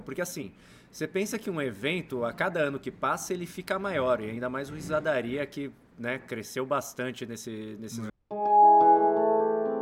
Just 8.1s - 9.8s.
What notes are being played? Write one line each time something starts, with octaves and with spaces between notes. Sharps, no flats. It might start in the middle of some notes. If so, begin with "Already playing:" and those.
G#3
G#5
E4
E3
A3
A3
G4
C4